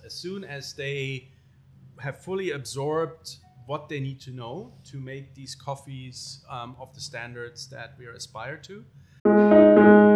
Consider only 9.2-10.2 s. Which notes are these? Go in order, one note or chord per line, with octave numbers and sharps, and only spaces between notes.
G#3
D#4
G#3